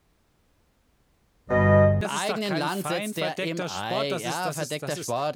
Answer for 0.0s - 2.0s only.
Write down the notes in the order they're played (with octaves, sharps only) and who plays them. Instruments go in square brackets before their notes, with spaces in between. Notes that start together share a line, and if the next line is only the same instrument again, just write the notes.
[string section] G1 [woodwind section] B2 G3 D#5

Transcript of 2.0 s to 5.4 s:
im eigenen Land setzt der im Sport. Das ist, ja, das verdeckter ist, das Sport.